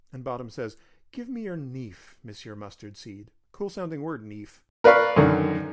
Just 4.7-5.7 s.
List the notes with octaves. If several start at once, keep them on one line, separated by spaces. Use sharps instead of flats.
A#4 B4 D5 F5 C#6
F#2 D3 D#3